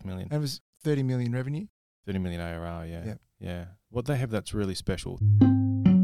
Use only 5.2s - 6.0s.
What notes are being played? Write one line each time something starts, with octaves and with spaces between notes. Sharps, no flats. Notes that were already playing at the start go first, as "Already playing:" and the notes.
Already playing: G#2
C4
F#3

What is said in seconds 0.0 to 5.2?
million. And it was 30 million revenue. 30 million ARR, yeah. Yep. Yeah. What they have that's really special.